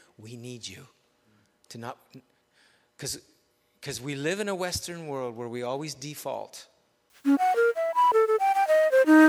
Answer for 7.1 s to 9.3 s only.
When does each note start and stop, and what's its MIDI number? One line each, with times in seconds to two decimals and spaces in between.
7.25 7.35 61
7.39 7.55 78
7.56 7.70 70
7.76 7.91 76
7.95 8.11 83
8.13 8.27 69
8.27 8.36 69
8.40 8.53 79
8.55 8.67 79
8.68 8.90 75
8.92 9.02 72
9.06 9.25 63